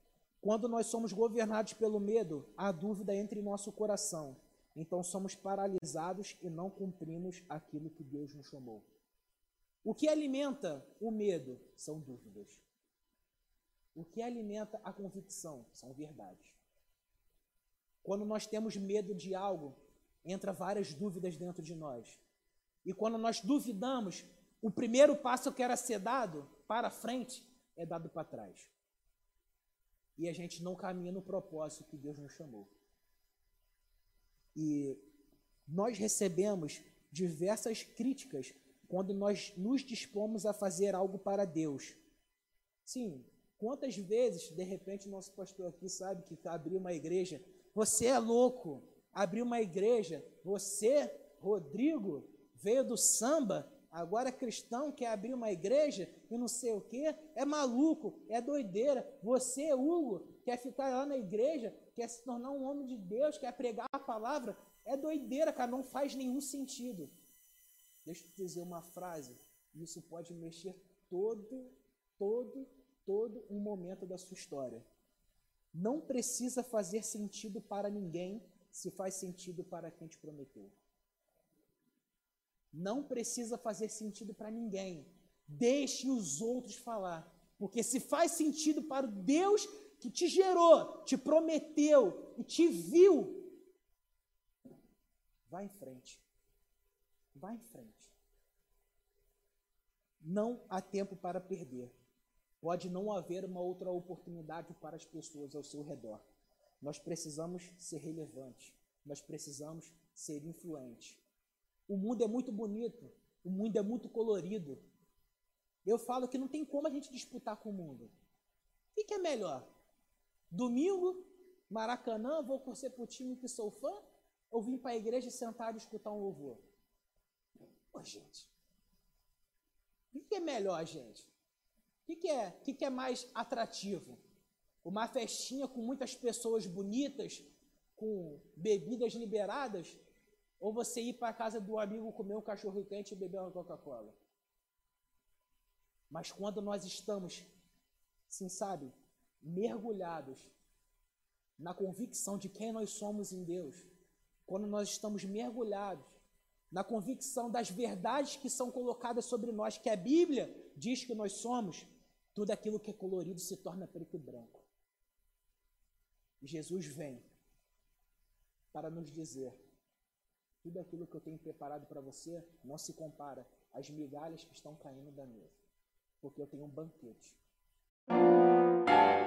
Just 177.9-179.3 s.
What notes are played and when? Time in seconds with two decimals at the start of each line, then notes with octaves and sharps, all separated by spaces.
178.10 F3 A#3 B3 D4 F4
178.87 G2 D4 F#4 F5 G#5 A5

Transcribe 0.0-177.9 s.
Quando nós somos governados pelo medo, há dúvida entre nosso coração. Então somos paralisados e não cumprimos aquilo que Deus nos chamou. O que alimenta o medo são dúvidas. O que alimenta a convicção são verdades. Quando nós temos medo de algo, entra várias dúvidas dentro de nós. E quando nós duvidamos, o primeiro passo que era ser dado para frente é dado para trás. E a gente não caminha no propósito que Deus nos chamou. E nós recebemos diversas críticas quando nós nos dispomos a fazer algo para Deus. Sim, quantas vezes, de repente, nosso pastor aqui sabe que abriu uma igreja você é louco. Abriu uma igreja. Você, Rodrigo, veio do samba, agora é cristão, quer abrir uma igreja e não sei o quê. É maluco, é doideira. Você, Hugo, quer ficar lá na igreja, quer se tornar um homem de Deus, quer pregar a palavra. É doideira, cara, não faz nenhum sentido. Deixa eu te dizer uma frase. Isso pode mexer todo, todo, todo um momento da sua história. Não precisa fazer sentido para ninguém se faz sentido para quem te prometeu. Não precisa fazer sentido para ninguém. Deixe os outros falar. Porque se faz sentido para o Deus que te gerou, te prometeu e te viu, vá em frente. Vá em frente. Não há tempo para perder. Pode não haver uma outra oportunidade para as pessoas ao seu redor. Nós precisamos ser relevantes. Nós precisamos ser influentes. O mundo é muito bonito. O mundo é muito colorido. Eu falo que não tem como a gente disputar com o mundo. O que é melhor? Domingo, Maracanã, vou torcer para o time que sou fã? Ou vim para a igreja sentar e escutar um louvor? Pô, gente. O que é melhor, gente? O que, que, é? O que, que é mais atrativo? Uma festinha com muitas pessoas bonitas, com bebidas liberadas? Ou você ir para a casa do amigo comer um cachorro quente e beber uma Coca-Cola? Mas quando nós estamos, sim, sabe, mergulhados na convicção de quem nós somos em Deus, quando nós estamos mergulhados na convicção das verdades que são colocadas sobre nós, que a Bíblia diz que nós somos, tudo aquilo que é colorido se torna preto e branco. Jesus vem para nos dizer: tudo aquilo que eu tenho preparado para você não se compara às migalhas que estão caindo da mesa, porque eu tenho um banquete.